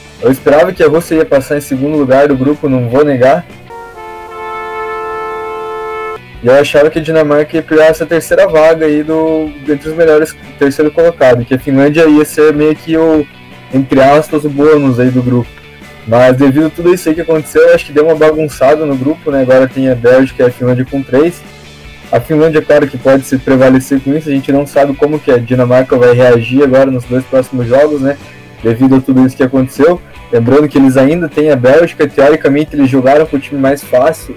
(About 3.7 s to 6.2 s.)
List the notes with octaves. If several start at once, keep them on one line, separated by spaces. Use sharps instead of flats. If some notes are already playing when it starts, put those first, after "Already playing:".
Already playing: C#3 A3 C4 F#4 A#4
F4 A4
A2 A3 C4 F4 A4
D#3 A3 C4
C#3 F#3 C4